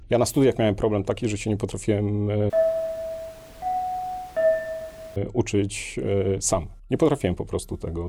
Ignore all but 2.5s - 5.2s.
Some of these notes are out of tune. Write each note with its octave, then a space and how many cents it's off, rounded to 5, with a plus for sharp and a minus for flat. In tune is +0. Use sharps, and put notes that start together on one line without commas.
E5 -25
F#5 -5
E5 -45